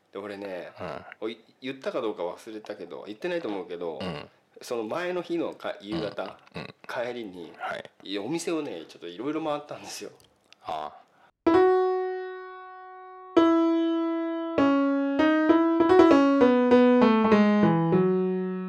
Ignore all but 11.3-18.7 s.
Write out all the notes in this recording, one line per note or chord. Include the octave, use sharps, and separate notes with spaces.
E4
F#4
E4
C#4
D#4
E4
E4
F#4
E4
C#4
B3
B3
A3
A3
G#3
E3
F#3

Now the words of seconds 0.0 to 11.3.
で俺ね、おい言ったかどうか忘れたけど言ってないと思うけど、その前の日のか夕方、帰りに、はい。お店をねちょっといろいろ回ったんですよ。ああ。